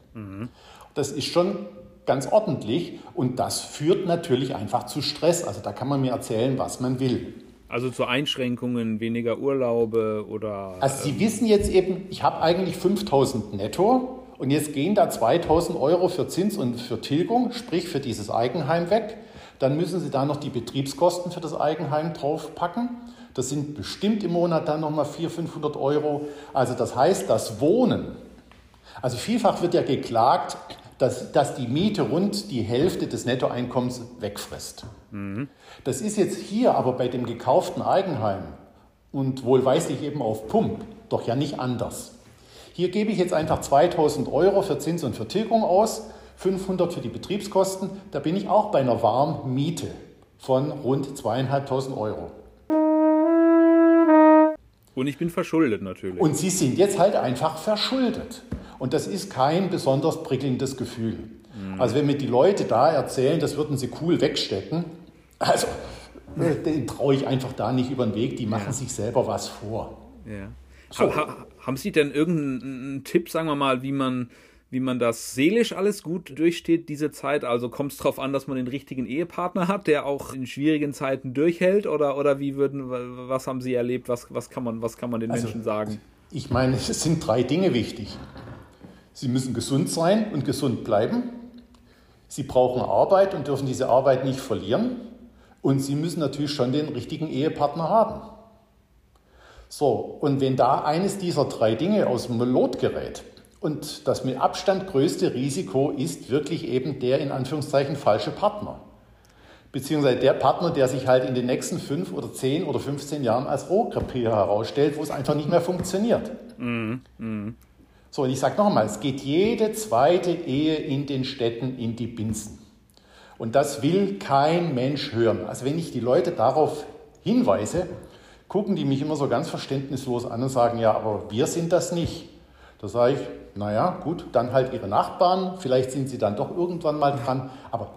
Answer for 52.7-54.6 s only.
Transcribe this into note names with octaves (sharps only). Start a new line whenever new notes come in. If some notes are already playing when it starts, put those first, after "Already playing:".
Already playing: D#4
E4
D#4